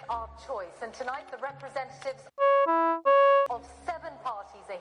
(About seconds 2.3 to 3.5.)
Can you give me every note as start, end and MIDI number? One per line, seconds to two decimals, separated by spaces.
2.40 2.64 73
2.67 2.94 64
3.06 3.44 73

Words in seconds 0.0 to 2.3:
our choice. And tonight, the representatives